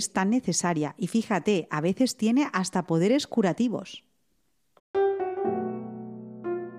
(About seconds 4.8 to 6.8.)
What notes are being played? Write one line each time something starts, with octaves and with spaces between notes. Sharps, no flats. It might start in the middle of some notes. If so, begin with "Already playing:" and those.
G4
F#4
G4
B2 F#3 A3 F#4
F4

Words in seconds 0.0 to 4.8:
es tan necesaria. Y fíjate, a veces tiene hasta poderes curativos.